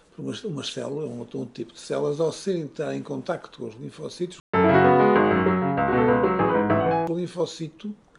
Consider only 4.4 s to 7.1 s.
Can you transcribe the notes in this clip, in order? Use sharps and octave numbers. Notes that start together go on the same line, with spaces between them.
F#2 A4
E4
C#3
F#4
B3
G#3
G#1
F#2
F#3
C#3
C#2
F#4
B2
A4
C#2 B4
F#3
A1 G#4
B4
G#2
A1 E5
F#5
E3
G#5